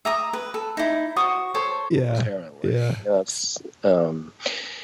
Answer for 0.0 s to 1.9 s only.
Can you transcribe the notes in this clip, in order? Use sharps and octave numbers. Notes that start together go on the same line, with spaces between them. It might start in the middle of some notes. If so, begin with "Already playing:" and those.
E5 A#5 D#6
B4 B5
A4
D#4 E4
F#4 C5 C#6 D#6
A4 C5 C#5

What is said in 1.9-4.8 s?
Yeah, apparently, yeah. that's, um,